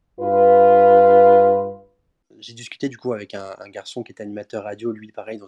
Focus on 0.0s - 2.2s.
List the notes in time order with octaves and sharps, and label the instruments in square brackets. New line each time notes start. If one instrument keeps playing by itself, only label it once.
[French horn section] G2 F4 B4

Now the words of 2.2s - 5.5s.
j'ai discuté du coup avec un, un, garçon qui est animateur radio, lui, pareil, dans